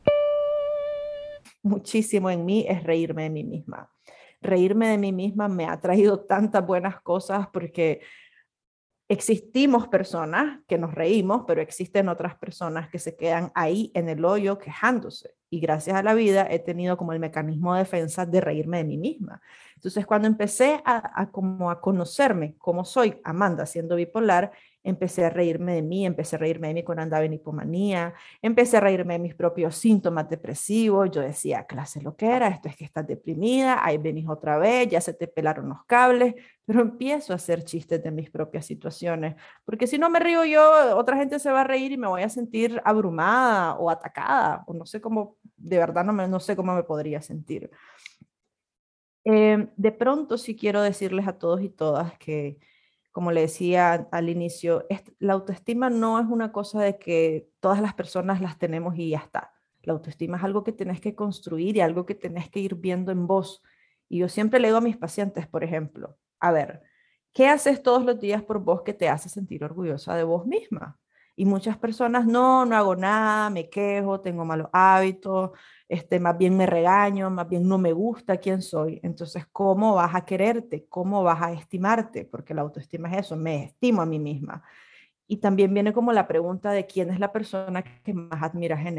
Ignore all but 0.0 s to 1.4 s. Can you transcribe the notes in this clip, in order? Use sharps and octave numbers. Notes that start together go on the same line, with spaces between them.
D5